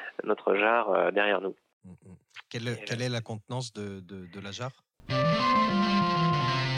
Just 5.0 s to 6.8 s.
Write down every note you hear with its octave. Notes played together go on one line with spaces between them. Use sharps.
C3 D5
E3
A3
B3 C5
A3
G3 F4
A3
G3
F3
E3
D3
B2
C3